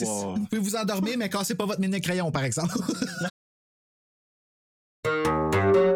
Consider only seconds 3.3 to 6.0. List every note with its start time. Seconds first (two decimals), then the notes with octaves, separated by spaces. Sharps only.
5.05 D#3
5.25 D#2
5.53 G2
5.74 F#3